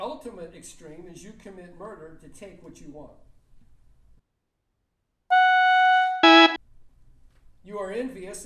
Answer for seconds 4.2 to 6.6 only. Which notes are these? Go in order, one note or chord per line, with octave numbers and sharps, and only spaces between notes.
F#5
E4 G#5